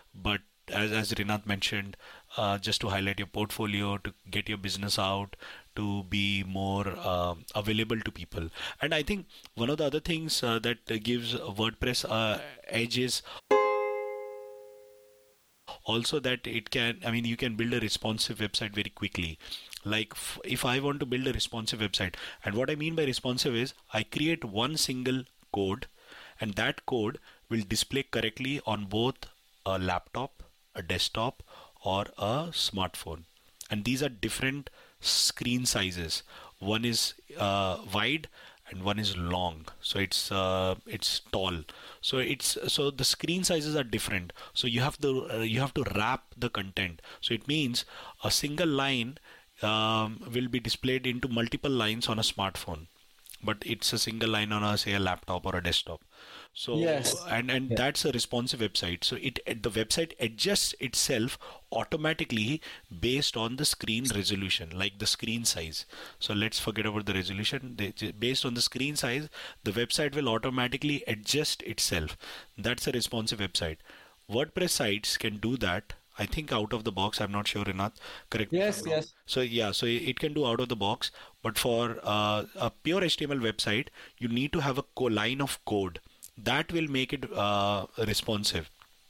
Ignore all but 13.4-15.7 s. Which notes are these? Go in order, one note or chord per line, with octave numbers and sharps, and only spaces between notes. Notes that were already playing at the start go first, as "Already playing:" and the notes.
G#4 C5